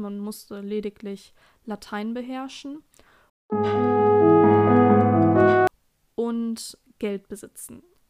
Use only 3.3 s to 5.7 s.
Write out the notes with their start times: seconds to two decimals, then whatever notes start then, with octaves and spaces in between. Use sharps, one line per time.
3.52 G#2 G#4
3.75 B3
3.98 G#2
4.21 E3
4.44 G#2
4.67 B3
4.90 G#2
5.13 E3
5.35 F#4 D#5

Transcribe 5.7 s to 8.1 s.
und Geld besitzen.